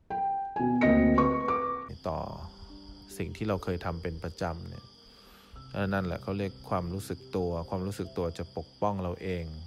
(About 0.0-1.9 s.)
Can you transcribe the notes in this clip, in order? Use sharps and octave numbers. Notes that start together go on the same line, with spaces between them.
G5
B2 G#5
D2 A#3 C4 D#5 A#6 C#7
B4 C#6
D6